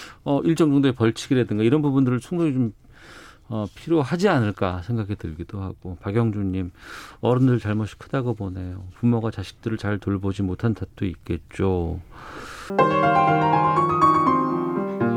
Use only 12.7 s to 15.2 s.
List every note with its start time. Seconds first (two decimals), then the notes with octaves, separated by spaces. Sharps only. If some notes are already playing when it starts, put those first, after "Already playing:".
Already playing: G3
12.79 D#3 C5
12.91 C#5
13.03 D#3 F5
13.15 G5
13.27 D#3 F5
13.41 A#5
13.53 D#3 G#5
13.64 C6
13.76 F3 C#6
13.89 D#6
14.02 D#4 C#6
14.14 C#6
14.26 C4 C6
14.51 F3
14.76 G3
15.00 A#2